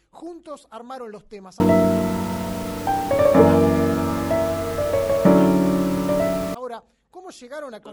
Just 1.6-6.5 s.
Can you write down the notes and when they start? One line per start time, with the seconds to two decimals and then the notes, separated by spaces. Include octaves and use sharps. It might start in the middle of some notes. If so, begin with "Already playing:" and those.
Already playing: G2 F#3 A#3 E4
1.69 E5
2.87 G5
3.11 C#5
3.19 D5
3.25 C#5
3.34 F#2 E3 A#3 D5
4.31 E5
4.78 D5
4.93 C#5
5.10 C#5
5.25 D3 F#3 C#4 E4 D5
6.09 D5
6.20 E5